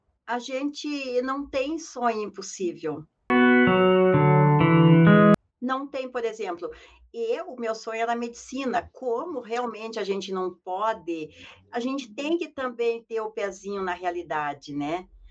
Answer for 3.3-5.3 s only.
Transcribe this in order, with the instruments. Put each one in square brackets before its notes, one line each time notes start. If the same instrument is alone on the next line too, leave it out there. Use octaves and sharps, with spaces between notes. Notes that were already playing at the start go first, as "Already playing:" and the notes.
Already playing: [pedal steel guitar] B3 F#4
F#3
D3
E3
G#3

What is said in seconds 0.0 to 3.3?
A gente não tem sonho impossível.